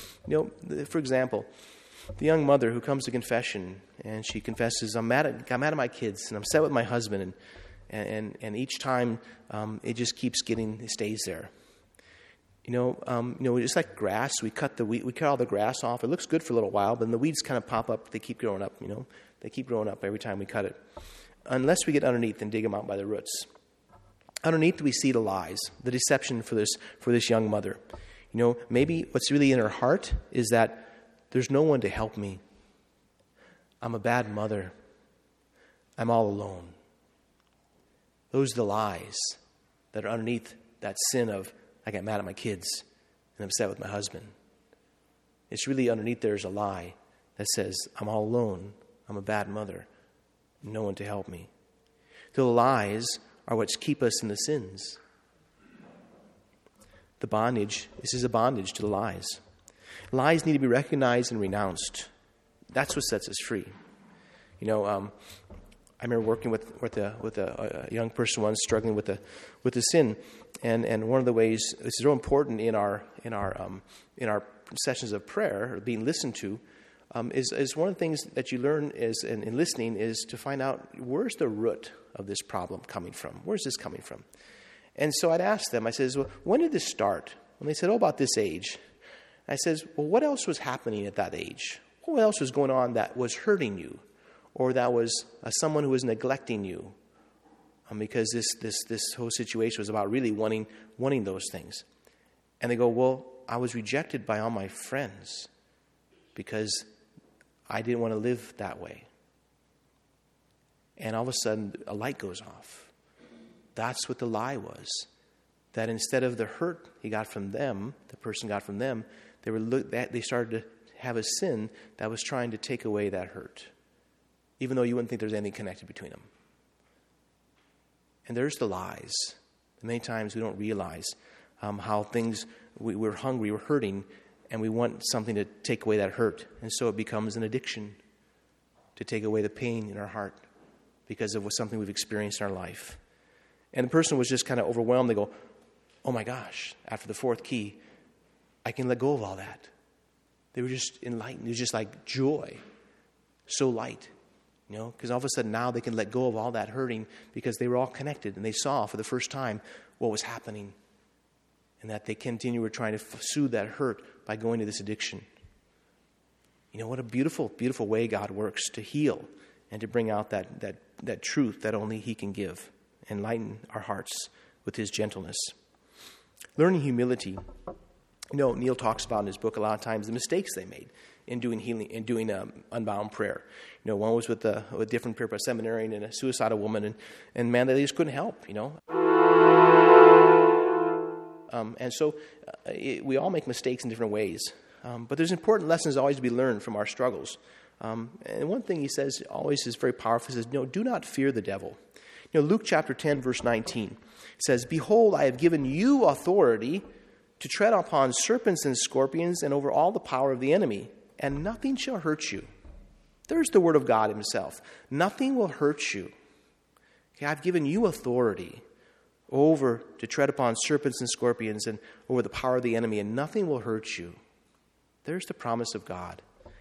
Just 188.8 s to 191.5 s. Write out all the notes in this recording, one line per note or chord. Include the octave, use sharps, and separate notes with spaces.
E3 F4 F#4 A4